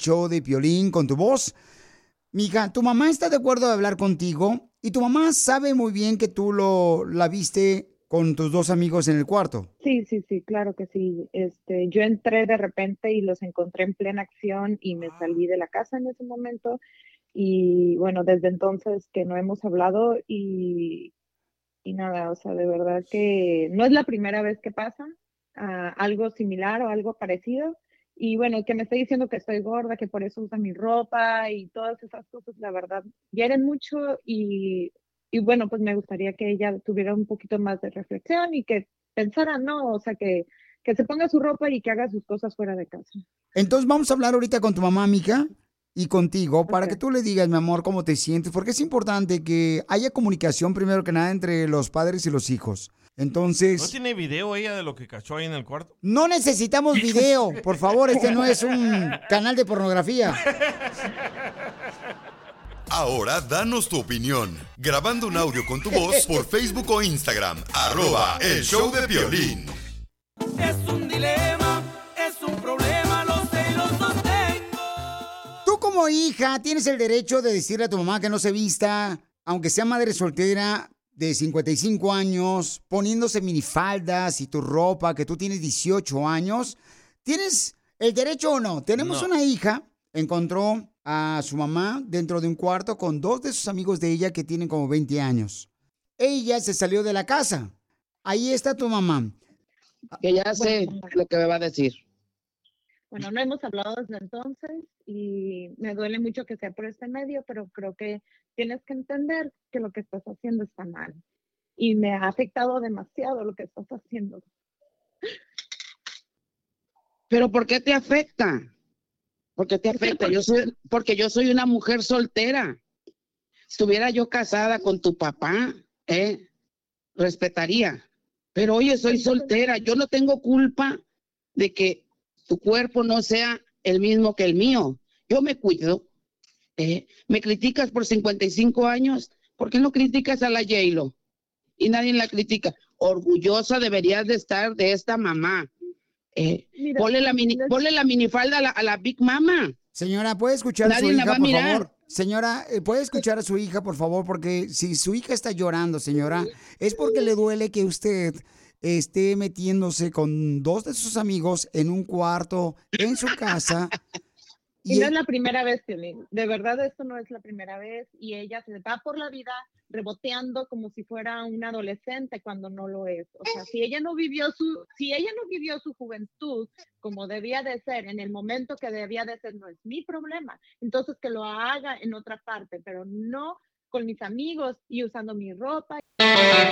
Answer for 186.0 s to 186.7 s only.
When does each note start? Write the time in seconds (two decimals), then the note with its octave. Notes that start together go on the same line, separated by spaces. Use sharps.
186.20 A3
186.36 G3
186.52 F#3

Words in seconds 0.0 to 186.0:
show de Piolín con tu voz. Mija, tu mamá está de acuerdo de hablar contigo y tu mamá sabe muy bien que tú lo, la viste con tus dos amigos en el cuarto. Sí, sí, sí, claro que sí. Este, yo entré de repente y los encontré en plena acción y me salí de la casa en ese momento. Y bueno, desde entonces que no hemos hablado y, y nada, o sea, de verdad que no es la primera vez que pasa ah, algo similar o algo parecido. Y bueno, que me esté diciendo que estoy gorda, que por eso usa mi ropa y todas esas cosas, la verdad, hieren mucho y, y bueno, pues me gustaría que ella tuviera un poquito más de reflexión y que pensara, no, o sea, que, que se ponga su ropa y que haga sus cosas fuera de casa. Entonces vamos a hablar ahorita con tu mamá, Mica, y contigo, para que tú le digas, mi amor, cómo te sientes, porque es importante que haya comunicación primero que nada entre los padres y los hijos. ¿No Entonces, tiene video ella de lo que cachó ahí en el cuarto? no necesitamos video, por favor, este no es un canal de pornografía. Ahora danos tu opinión. Grabando un audio con tu voz por Facebook o Instagram. Arroba el show de violín. Es un dilema, es un problema, lo sé y lo sostengo. Tú como hija tienes el derecho de decirle a tu mamá que no se vista, aunque sea madre soltera de 55 años, poniéndose minifaldas y tu ropa, que tú tienes 18 años. ¿Tienes el derecho o no? Tenemos No. una hija, encontró a su mamá dentro de un cuarto con dos de sus amigos de ella que tienen como 20 años. Ella se salió de la casa. Ahí está tu mamá. Que ya sé lo que me va a decir. Bueno, no hemos hablado desde entonces y me duele mucho que sea por este medio, pero creo que tienes que entender que lo que estás haciendo está mal. Y me ha afectado demasiado lo que estás haciendo. Pero ¿por qué te afecta? ¿Por qué te afecta? Yo soy, porque yo soy una mujer soltera. Estuviera yo casada con tu papá, ¿eh? respetaría. Pero oye, soy soltera. Yo no tengo culpa de que tu cuerpo no sea el mismo que el mío. Yo me cuido. ¿eh? Me criticas por 55 años. ¿Por qué no criticas a la J-Lo? Y nadie la critica. Orgullosa deberías de estar de esta mamá. Eh, ponle, la mini, ponle la minifalda a la, a la Big Mama. Señora, ¿puede escuchar a su hija, por mirar. favor? Señora, eh, ¿puede escuchar a su hija, por favor? Porque si su hija está llorando, señora, es porque le duele que usted esté metiéndose con dos de sus amigos en un cuarto en su casa. Y, Y no es la primera vez, Piolín. De verdad, esto no es la primera vez. Y ella se va por la vida reboteando como si fuera una adolescente cuando no lo es. O sea, si ella no vivió su, si ella no vivió su juventud como debía de ser, en el momento que debía de ser, no es mi problema. Entonces que lo haga en otra parte, pero no con mis amigos y usando mi ropa